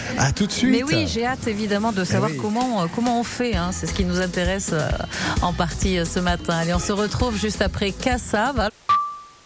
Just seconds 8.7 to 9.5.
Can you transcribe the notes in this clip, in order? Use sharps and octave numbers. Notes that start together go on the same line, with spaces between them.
D6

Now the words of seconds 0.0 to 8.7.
À tout de suite. Mais oui, j'ai hâte évidemment de savoir oui. comment, comment on fait. hein. C'est ce qui nous intéresse euh, en partie euh, ce matin. Allez, on se retrouve juste après Cassav.